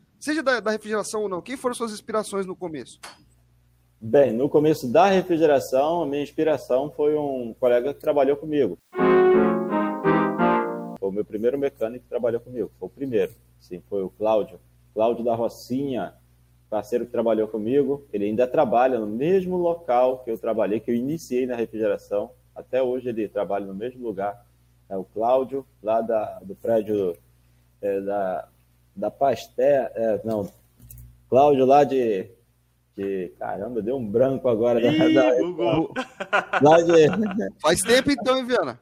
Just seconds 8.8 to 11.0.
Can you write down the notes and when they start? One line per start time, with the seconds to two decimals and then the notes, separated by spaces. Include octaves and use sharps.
8.97 F3 G#3 C4 F#4
9.33 F3 A3 C#4
9.69 G#3 C4 D#4
10.04 E3 G#3 C4 D#4 G4
10.39 F3 A#3 D4